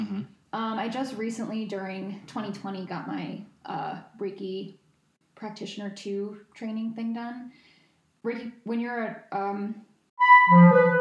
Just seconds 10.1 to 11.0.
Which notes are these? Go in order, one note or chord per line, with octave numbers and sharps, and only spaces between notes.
B5
F3
B4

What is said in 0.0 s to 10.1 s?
Um, I just recently, during 2020, got my uh, Reiki practitioner two training thing done. Reiki, when you're a, um,